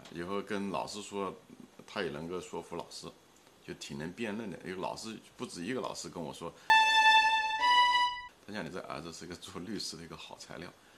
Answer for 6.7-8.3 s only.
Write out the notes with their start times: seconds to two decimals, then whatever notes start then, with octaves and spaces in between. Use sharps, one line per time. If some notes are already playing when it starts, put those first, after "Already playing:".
Already playing: A5
7.61 B5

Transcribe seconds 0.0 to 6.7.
以后跟老师说，他也能够说服老师。就挺能辩论的，有老师不止一个老师跟我说，